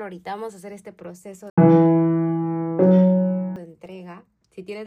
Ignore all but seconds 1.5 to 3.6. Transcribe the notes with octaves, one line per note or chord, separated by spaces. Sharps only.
E3
F#3